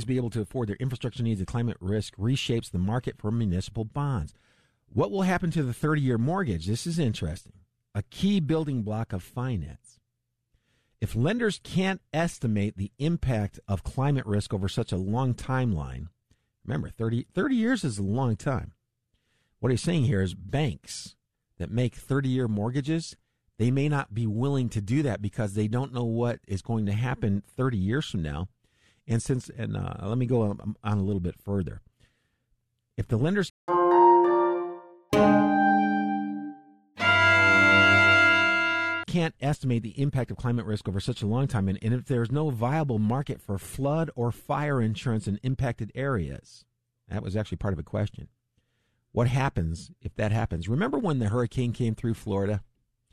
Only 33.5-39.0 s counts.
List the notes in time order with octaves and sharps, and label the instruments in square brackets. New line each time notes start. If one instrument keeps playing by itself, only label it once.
[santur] F3
A#5
D5
[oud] G#3 [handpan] D4 [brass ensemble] G5
[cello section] G2 [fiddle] E4 [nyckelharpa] F5